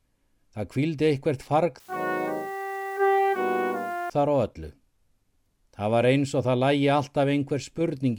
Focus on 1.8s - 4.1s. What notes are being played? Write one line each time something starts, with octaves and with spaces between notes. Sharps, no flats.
G#2 D#3 F#3 B3 D#4 F#4
G4
G4
A#2 G3 B3 D#4 F#4
F4